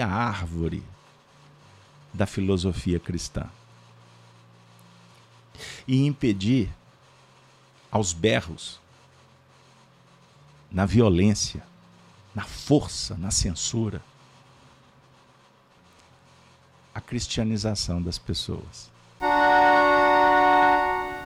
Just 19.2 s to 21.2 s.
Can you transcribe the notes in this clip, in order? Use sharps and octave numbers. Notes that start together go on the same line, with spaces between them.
D4 F#4 F#5 A#5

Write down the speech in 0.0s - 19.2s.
a árvore da filosofia cristã e impedir aos berros, na violência, na força, na censura, a cristianização das pessoas,